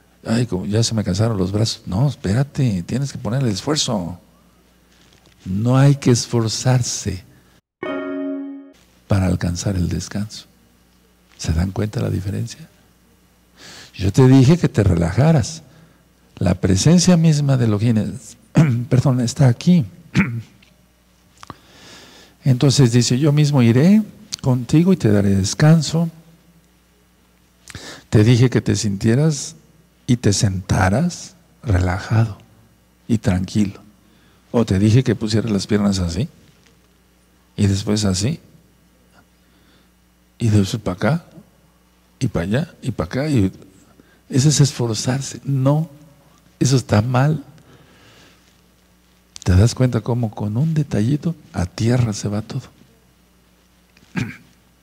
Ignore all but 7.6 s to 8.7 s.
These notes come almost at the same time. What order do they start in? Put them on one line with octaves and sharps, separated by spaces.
F#4 D#5 C#4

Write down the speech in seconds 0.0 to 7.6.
Ay, como ya se me cansaron los brazos. No, espérate, tienes que poner el esfuerzo. No hay que esforzarse